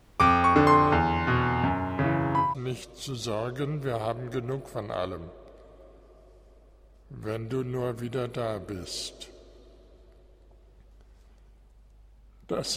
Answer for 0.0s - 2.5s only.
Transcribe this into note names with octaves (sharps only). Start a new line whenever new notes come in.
F2 D6
C#6
D3
C6
E2
B2
F#2
C#3
E3
B5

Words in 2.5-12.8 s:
nicht zu sorgen, wir haben genug von allem, wenn du nur wieder da bist. Das